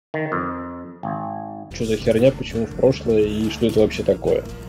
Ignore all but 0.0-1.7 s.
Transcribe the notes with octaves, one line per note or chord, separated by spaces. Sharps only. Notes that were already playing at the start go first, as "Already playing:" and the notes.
D#3
F2
G#1